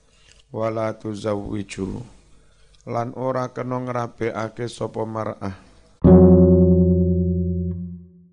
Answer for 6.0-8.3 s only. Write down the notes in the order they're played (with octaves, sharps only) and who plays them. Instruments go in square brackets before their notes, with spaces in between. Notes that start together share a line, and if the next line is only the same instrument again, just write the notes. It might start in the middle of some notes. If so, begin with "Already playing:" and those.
[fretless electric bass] F2 F#3